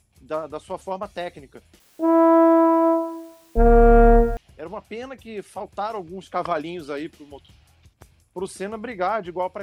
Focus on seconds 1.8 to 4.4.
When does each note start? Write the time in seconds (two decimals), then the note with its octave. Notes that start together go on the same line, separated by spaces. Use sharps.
2.02 E4
3.56 D1 A#3